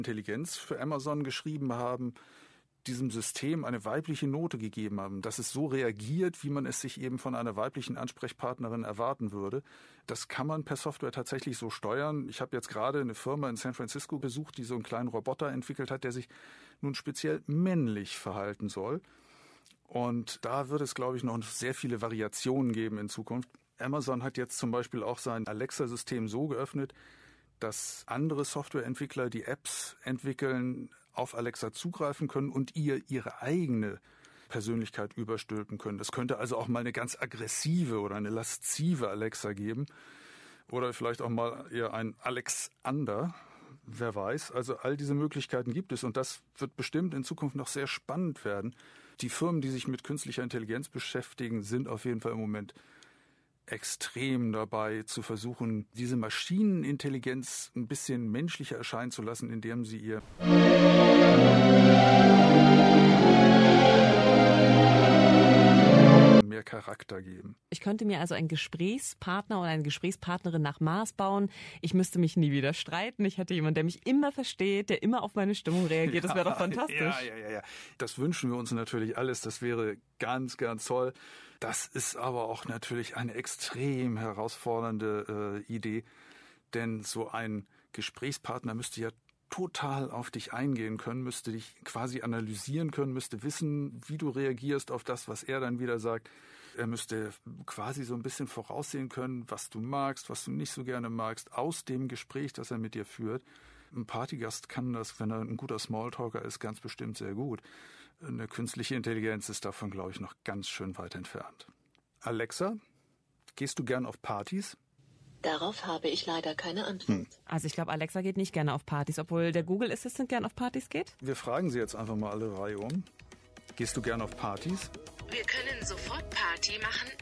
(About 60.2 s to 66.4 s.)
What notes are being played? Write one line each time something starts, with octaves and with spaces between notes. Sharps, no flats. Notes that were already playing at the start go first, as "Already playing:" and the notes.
F3 A#3 D4 C#5 D#5
D#5 F5
B2 G3 C4 E5 F#5
F5 G5
D3 G3 B3 D#4 F5 G5
C3 F3 A3 C#4 F#5 G#5
F5 G5
B2 G#3 C4 D#4 F5 G5
B2 G3 C4 D#4 E5 F#5
C#3 E3 A3 C#4 C5 D5